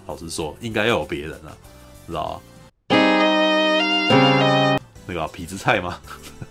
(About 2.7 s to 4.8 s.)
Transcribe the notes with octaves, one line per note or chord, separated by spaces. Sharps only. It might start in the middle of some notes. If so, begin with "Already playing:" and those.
G3 C4 D#4 G#4
D#5
F5
C#3 G3 C4
D#5